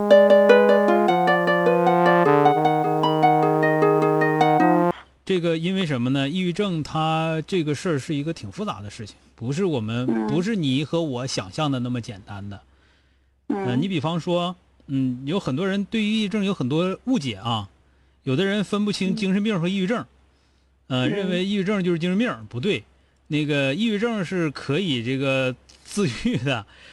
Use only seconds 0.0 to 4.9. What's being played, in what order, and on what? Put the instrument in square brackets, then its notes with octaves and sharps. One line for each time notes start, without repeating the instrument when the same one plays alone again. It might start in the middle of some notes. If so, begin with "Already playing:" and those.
Already playing: [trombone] G#3
[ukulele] D5
D5
B4
D5
F4
[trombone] F3 [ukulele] F#5
[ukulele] D5
D5
B4
F#5
D5
[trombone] D3 [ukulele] G#4
[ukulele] F#5
[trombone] D#3
[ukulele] F#5
[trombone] D#3 [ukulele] G#4
[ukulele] B5
F#5
G#4
D#5
G#4
G#4
D#5
F#5
[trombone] F3 [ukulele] D#4